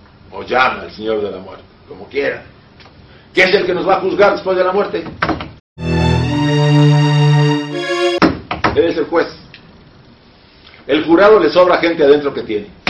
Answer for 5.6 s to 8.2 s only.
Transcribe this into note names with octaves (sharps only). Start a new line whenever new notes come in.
E2 B2 A5
D3 A#5
F4 C#5 G#6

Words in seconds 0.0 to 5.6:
O llama al Señor de la muerte, como quiera. ¿Qué es el que nos va a juzgar después de la muerte?